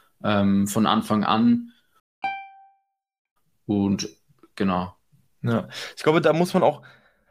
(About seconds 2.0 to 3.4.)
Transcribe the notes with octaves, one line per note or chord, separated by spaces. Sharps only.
G5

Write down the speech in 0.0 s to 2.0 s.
ähm, von Anfang an